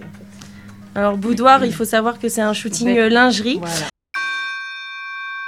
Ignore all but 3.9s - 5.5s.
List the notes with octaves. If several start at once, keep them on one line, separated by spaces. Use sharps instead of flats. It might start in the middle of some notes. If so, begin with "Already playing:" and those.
C#6 G6 D7